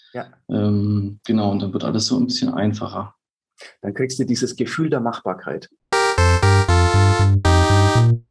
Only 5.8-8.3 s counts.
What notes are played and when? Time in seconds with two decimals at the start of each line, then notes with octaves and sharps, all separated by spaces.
5.92 G4 A#4
6.18 F2 A4 C5
6.43 G2 G4 A#4
6.68 F2 F4 A4
6.94 G2
7.19 G2
7.45 F2 D#4 G4
7.70 G2
7.95 A#2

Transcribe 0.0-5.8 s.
Ja. Ähm, genau, und dann wird alles so ein bisschen einfacher. Dann kriegst du dieses Gefühl der Machbarkeit.